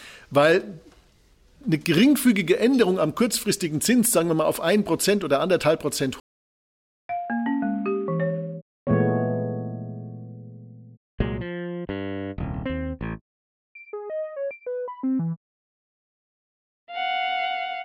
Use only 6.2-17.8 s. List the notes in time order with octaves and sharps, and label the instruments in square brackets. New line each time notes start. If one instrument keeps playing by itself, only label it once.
[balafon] F5
A#3
C#4
G#3
G4
E3
C#5
[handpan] A#2 E3 G#3 A3 B3 C#5
[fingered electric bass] C2 A#2 F#3 G#3
F3
G2
D#1 C2
D#2 C4
A1
[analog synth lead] D7
G#4
D#5
C#5
D7
B4
B5
C4
E3
[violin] F5 F#5